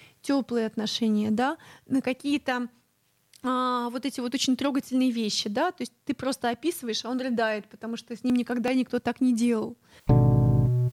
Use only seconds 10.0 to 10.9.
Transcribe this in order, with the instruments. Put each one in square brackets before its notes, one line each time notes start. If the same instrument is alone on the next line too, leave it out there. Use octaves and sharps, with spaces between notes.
[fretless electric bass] G#1 D3 [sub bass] B2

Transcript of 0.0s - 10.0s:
теплые отношения, да, на какие-то а, вот эти вот очень трогательные вещи, да, то есть ты просто описываешь, а он рыдает, потому что с ним никогда никто так не делал